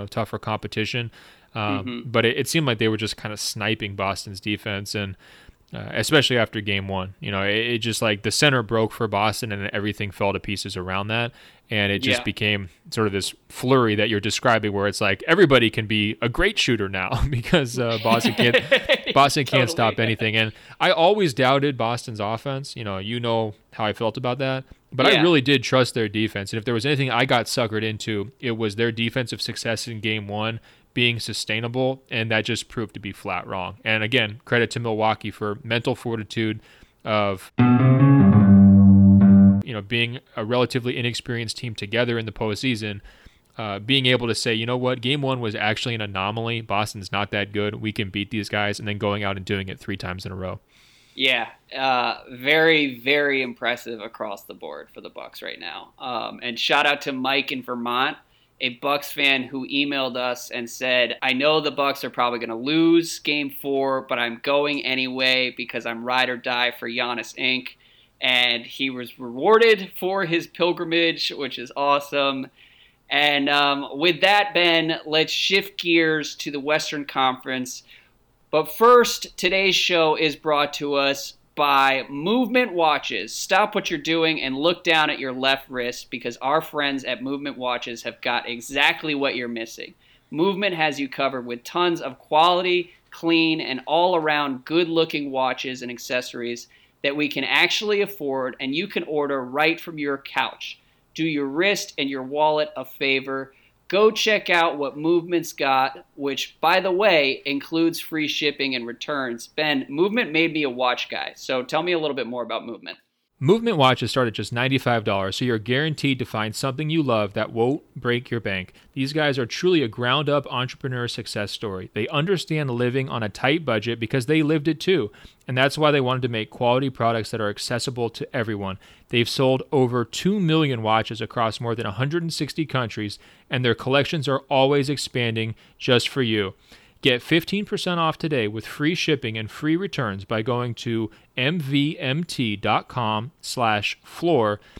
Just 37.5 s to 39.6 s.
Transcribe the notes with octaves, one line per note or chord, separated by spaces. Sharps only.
B2
C3
C#3
G2
G#2
G2
G2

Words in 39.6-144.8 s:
you know, being a relatively inexperienced team together in the postseason. Uh, being able to say, you know what, game one was actually an anomaly. Boston's not that good. We can beat these guys. And then going out and doing it three times in a row. Yeah, uh, very, very impressive across the board for the Bucks right now. Um, and shout out to Mike in Vermont. A Bucks fan who emailed us and said, "I know the Bucks are probably going to lose Game Four, but I'm going anyway because I'm ride or die for Giannis Inc." And he was rewarded for his pilgrimage, which is awesome. And um, with that, Ben, let's shift gears to the Western Conference. But first, today's show is brought to us by Movement Watches. Stop what you're doing and look down at your left wrist because our friends at Movement Watches have got exactly what you're missing. Movement has you covered with tons of quality, clean, and all around good looking watches and accessories that we can actually afford and you can order right from your couch. Do your wrist and your wallet a favor go check out what Movement's got, which, by the way, includes free shipping and returns. Ben, Movement made me a watch guy, so tell me a little bit more about Movement. Movement watches start at just $95, so you're guaranteed to find something you love that won't break your bank. These guys are truly a ground up entrepreneur success story. They understand living on a tight budget because they lived it too, and that's why they wanted to make quality products that are accessible to everyone. They've sold over 2 million watches across more than 160 countries, and their collections are always expanding just for you. Get 15% off today with free shipping and free returns by going to mvmt.com slash floor.